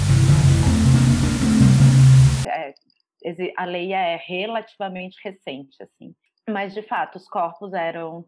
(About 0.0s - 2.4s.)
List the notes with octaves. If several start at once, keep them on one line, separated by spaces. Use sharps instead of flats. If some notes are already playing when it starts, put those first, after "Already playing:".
Already playing: G1
C3 E3
F1 D3 F3
F1 E3
E2 A3 C4
C3
A#3 D4
F1
D2 A#3 D4
D2 A3 C4
C3 G3 A#3
C3 A#3 D4
D2
D2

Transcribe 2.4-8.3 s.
É, a lei é relativamente recente, assim. Mas, de fato, os corpos eram